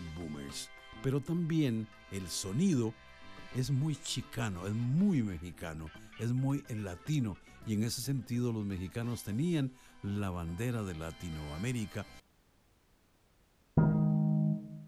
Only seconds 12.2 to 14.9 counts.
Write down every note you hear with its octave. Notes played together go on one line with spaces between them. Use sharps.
D#3 G#3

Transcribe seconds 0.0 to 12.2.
boomers. Pero también el sonido es muy chicano, es muy mexicano, es muy latino y en ese sentido los mexicanos tenían la bandera de Latinoamérica